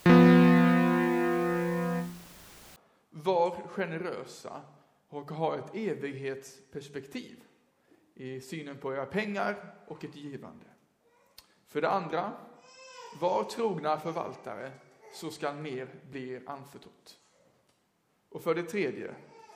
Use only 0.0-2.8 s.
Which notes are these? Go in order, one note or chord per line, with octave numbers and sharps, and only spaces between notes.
F3 B3